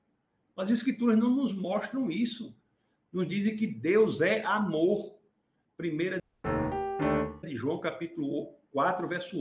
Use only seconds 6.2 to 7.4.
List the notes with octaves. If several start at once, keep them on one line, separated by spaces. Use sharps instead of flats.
F1 D#2 D#3 A4
G4
D#2 D3 A3 D4